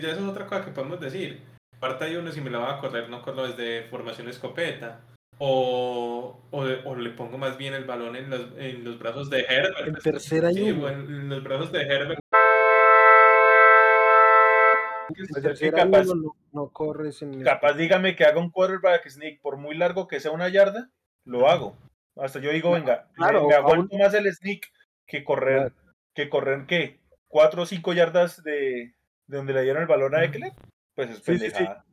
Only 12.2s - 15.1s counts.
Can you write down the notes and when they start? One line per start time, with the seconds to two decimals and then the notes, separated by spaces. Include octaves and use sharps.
12.33 A4 C5 E5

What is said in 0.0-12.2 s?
ya eso es otra cosa que podemos decir. Parte hay uno, si me la va a correr, no corro desde formación escopeta. O, o, o, le pongo más bien el balón en los, en los brazos de Herbert. En tercer año. Sí, en los brazos de Herbert.